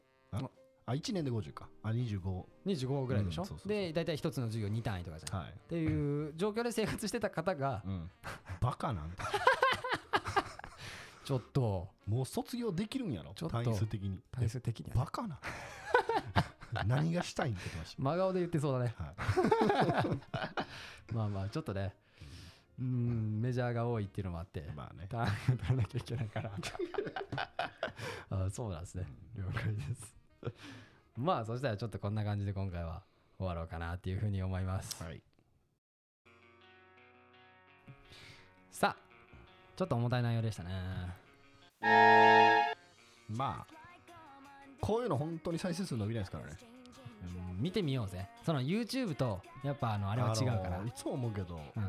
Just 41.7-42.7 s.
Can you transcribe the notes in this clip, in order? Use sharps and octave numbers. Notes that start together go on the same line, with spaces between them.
A2 A4 F5 G#5 A#5